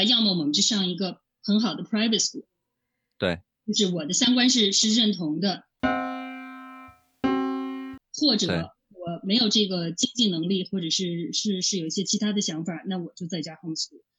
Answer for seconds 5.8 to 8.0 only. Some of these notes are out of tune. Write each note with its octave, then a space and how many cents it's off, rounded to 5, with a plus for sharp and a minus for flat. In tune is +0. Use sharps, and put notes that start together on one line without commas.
C4 -5 D#5 +25 F#5 -30
C4 +25 F#4 +35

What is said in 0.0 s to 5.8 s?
要么我们就上一个很好的 private school。对。就是我的三观是是认同的，